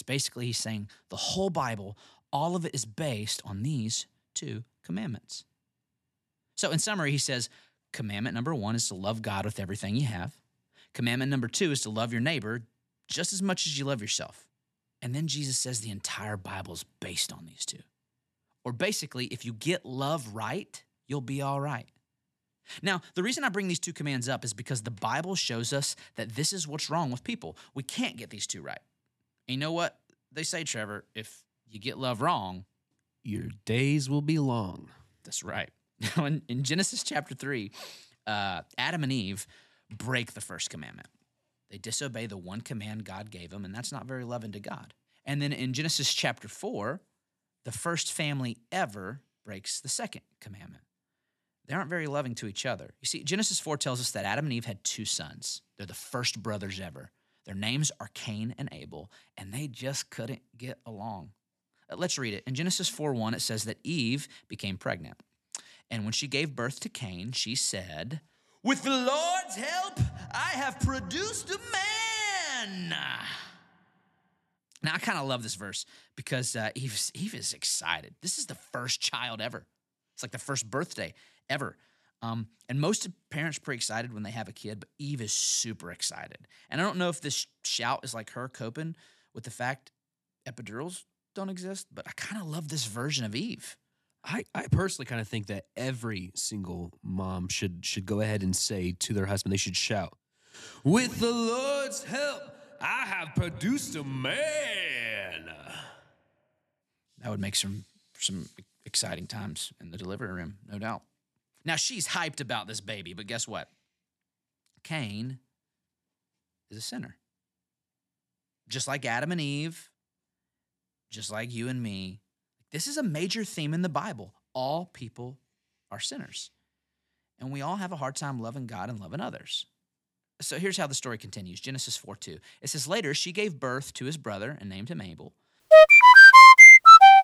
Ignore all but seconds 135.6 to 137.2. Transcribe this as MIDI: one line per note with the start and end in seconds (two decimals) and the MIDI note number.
135.72 135.83 75
135.90 136.02 98
136.02 136.15 83
136.15 136.30 91
136.33 136.52 84
136.59 136.76 96
136.85 136.96 88
137.01 137.19 79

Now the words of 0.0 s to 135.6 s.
Basically, he's saying the whole Bible, all of it is based on these two commandments. So, in summary, he says, Commandment number one is to love God with everything you have. Commandment number two is to love your neighbor just as much as you love yourself. And then Jesus says the entire Bible is based on these two. Or basically, if you get love right, you'll be all right. Now, the reason I bring these two commands up is because the Bible shows us that this is what's wrong with people. We can't get these two right. And you know what they say, Trevor? If you get love wrong, Your days will be long. that's right. Now, in, in Genesis chapter 3, uh, Adam and Eve break the first commandment. They disobey the one command God gave them, and that's not very loving to God. And then in Genesis chapter 4, the first family ever breaks the second commandment. They aren't very loving to each other. You see, Genesis 4 tells us that Adam and Eve had two sons. They're the first brothers ever. Their names are Cain and Abel, and they just couldn't get along. Uh, Let's read it. In Genesis 4 1, it says that Eve became pregnant. And when she gave birth to Cain, she said, With the Lord's help, I have produced a man. Now, I kind of love this verse because uh, Eve, Eve is excited. This is the first child ever. It's like the first birthday ever. Um, and most parents are pretty excited when they have a kid, but Eve is super excited. And I don't know if this shout is like her coping with the fact epidurals don't exist, but I kind of love this version of Eve. I, I personally kind of think that every single mom should should go ahead and say to their husband, they should shout, With the Lord's help, I have produced a man. That would make some some exciting times in the delivery room, no doubt. Now she's hyped about this baby, but guess what? Cain is a sinner. Just like Adam and Eve, just like you and me. This is a major theme in the Bible. All people are sinners. And we all have a hard time loving God and loving others. So here's how the story continues Genesis 4 2. It says, Later, she gave birth to his brother and named him Abel.